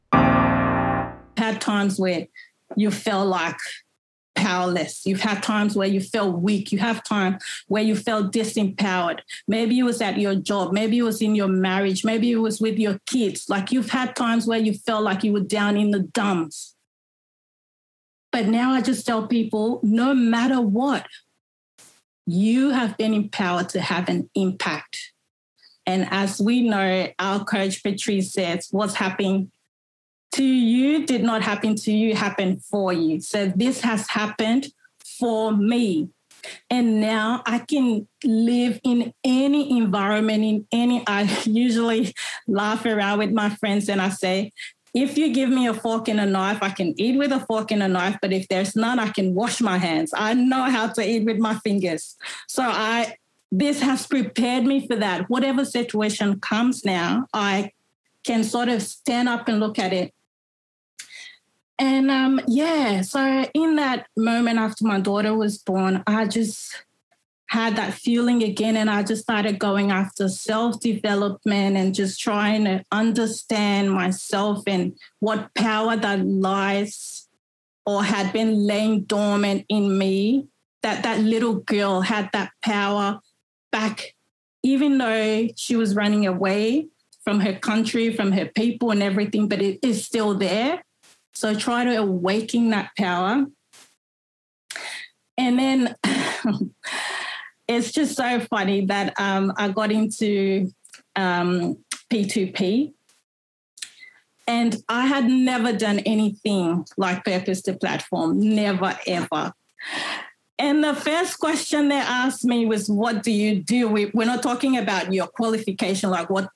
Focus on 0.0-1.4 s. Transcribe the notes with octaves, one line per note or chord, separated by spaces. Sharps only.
A#1 D#2 C4 D6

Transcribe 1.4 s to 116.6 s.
had times where you felt like powerless. You've had times where you felt weak. You have time where you felt disempowered. Maybe it was at your job. Maybe it was in your marriage. Maybe it was with your kids. Like you've had times where you felt like you were down in the dumps. But now I just tell people no matter what, you have been empowered to have an impact. And as we know, our coach Patrice says, what's happening to you did not happen to you, happened for you. So this has happened for me. And now I can live in any environment, in any. I usually laugh around with my friends and I say, if you give me a fork and a knife, I can eat with a fork and a knife. But if there's none, I can wash my hands. I know how to eat with my fingers. So I, this has prepared me for that. Whatever situation comes now, I can sort of stand up and look at it and um, yeah, so in that moment after my daughter was born, I just had that feeling again, and I just started going after self development and just trying to understand myself and what power that lies or had been laying dormant in me. That that little girl had that power back, even though she was running away from her country, from her people, and everything, but it is still there so try to awaken that power. And then it's just so funny that um, I got into um, P2P. And I had never done anything like Purpose to Platform, never, ever. And the first question they asked me was, What do you do? We, we're not talking about your qualification, like what